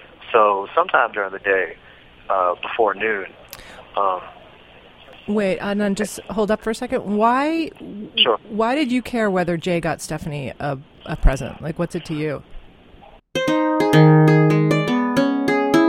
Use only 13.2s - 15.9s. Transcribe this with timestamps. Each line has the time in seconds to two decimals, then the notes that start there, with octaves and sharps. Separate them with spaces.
13.35 C5
13.48 D#4
13.80 G#4
13.93 D#3
14.28 G#4
14.50 G#3
14.71 D5
14.88 B3
15.17 C#4
15.48 G#4
15.74 E4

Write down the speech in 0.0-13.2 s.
So sometime during the day, uh, before noon. Um, Wait, Adnan, just hold up for a second. Why? Sure. Why did you care whether Jay got Stephanie a, a present? Like, what's it to you?